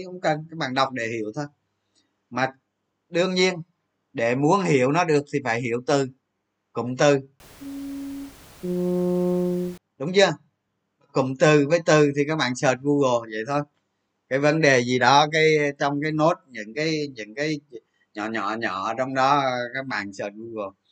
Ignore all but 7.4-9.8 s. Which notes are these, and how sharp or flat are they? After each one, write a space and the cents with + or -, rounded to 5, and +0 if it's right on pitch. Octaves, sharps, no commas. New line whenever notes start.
C#4 +0
F3 +40